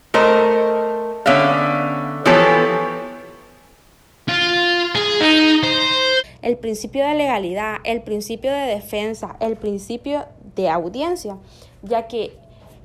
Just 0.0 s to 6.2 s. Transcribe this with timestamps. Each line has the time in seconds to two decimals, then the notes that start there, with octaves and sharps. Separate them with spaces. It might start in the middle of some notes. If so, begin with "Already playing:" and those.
0.14 A3 A#4 C5 D#5
1.26 D3 B3 C#4 E5 F5
2.26 E3 F3 B3 G4 A4 C#5
4.29 F4
4.95 G#4
5.21 D#4
5.63 C5